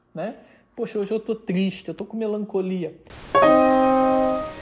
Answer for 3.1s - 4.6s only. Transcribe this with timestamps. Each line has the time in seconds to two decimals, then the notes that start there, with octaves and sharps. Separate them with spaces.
3.35 C#5
3.42 C4 D#4 D#5